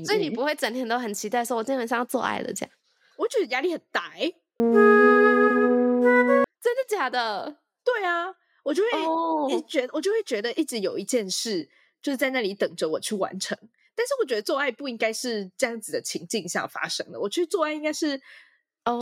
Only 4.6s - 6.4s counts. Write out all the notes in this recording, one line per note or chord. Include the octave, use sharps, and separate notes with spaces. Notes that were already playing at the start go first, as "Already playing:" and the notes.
Already playing: A#3
G#4
B3
B3
B4
C#5